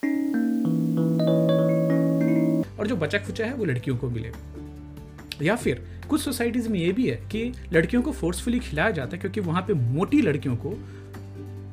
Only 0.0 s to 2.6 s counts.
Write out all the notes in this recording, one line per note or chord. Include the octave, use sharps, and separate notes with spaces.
C#4 D#4
A#3
E3
E3
D#5
E3 C#5
C#5
E3
E4
E3 C#4
A#3 D#4
E4
D#4